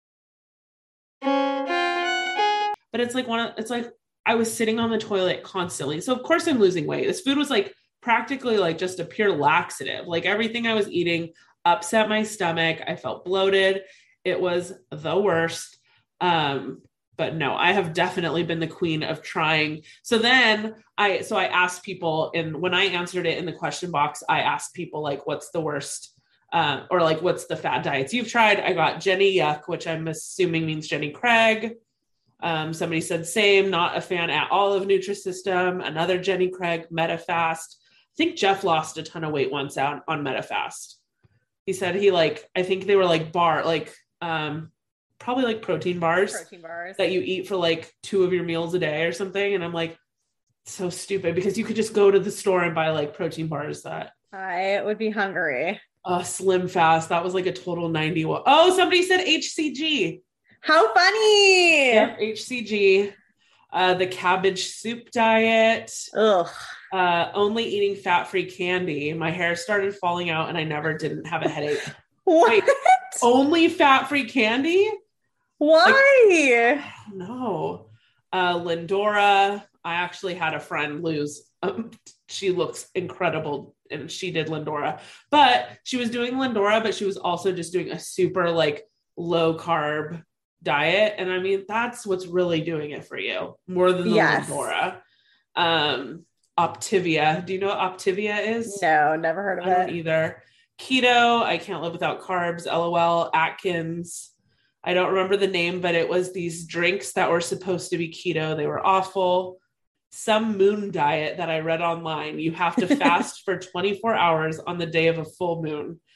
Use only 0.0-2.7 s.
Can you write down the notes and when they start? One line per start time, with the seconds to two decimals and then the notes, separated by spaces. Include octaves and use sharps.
1.23 C#4 C5
1.67 F4 G5
2.04 F#5
2.36 G#4